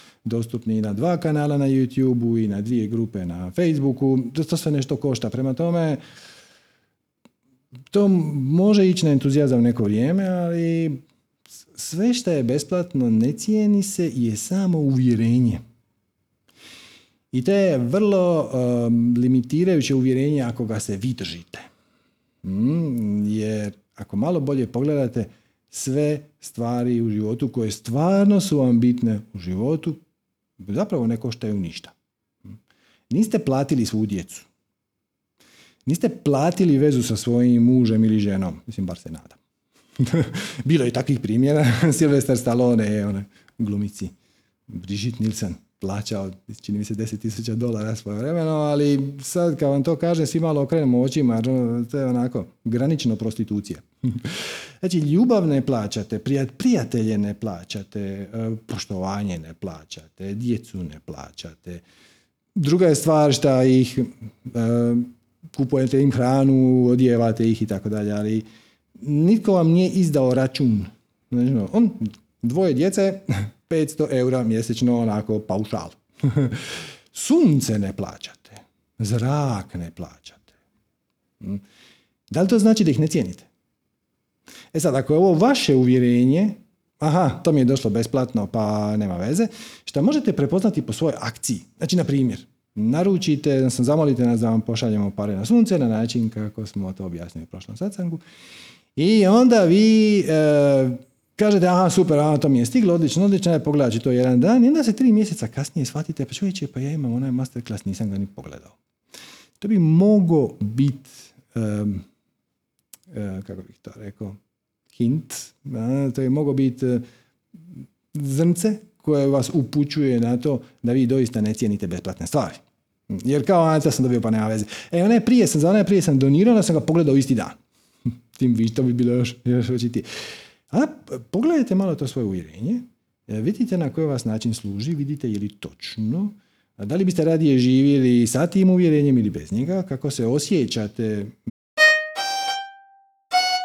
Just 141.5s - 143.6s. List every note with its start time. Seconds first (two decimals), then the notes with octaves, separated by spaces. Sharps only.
141.78 D#5
142.16 G5
143.31 F#5